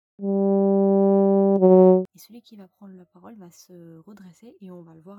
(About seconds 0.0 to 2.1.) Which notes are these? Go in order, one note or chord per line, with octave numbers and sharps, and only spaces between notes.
G3
F#3